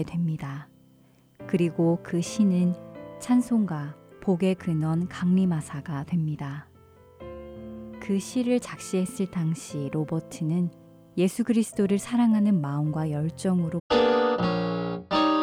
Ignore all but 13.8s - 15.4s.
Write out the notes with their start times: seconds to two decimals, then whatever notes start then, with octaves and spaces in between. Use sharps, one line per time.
13.91 A#3 B3 D4 G#4
14.39 A#1 C#4
15.11 G3 D#4 C#5